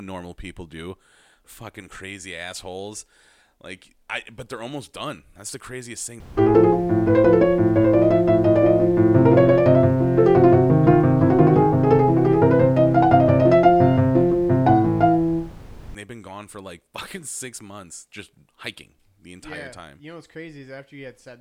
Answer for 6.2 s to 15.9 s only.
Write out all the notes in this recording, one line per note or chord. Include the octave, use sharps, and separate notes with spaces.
A2 G4
G#4
F3 A4
G#4
F3
A2
A2 B4
C5
F3 B4
A4
F3 C#5
A2
A2 C#5
C5
F3 D5
D#5
F3 E5
A2 E5
A2 D#5
D5
F3 D#5
F3
A2
C3
A#4
F3
C#5
F3 C#5
D5
C3 D#5
E5
C3
F3
F3 A4
G4
C3 F#4
F4
C3 F#4
D#3
D#3 F4
C3
C3 E4
F#4
D#3 F4
F#4
D#3 G#4
C3
G#4
C3 A4
G#4
E3
F#4
E3 G4
G#4
C3 A#4
B4
C3 C5
E3 D#5
E3 F5
F#5
C3 F5
D#5
C3 D5
D#5
F3
E5
F3 F5
C3
C3
F3
F3
C3
A2 F#5
E3
E3 F5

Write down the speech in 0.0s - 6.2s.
normal people do. Fucking crazy assholes. Like I, but they're almost done. That's the craziest thing.